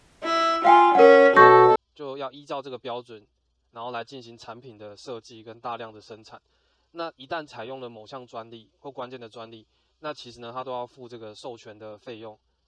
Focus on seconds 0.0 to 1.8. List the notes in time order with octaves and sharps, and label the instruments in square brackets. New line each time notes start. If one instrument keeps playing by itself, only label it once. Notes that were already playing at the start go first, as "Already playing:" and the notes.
[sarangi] E4
[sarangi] F4 [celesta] F5 G5 G#5
[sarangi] C#4 [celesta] A#4 F#5
[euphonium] B2 [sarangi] A4 [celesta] C#6 G6 A#6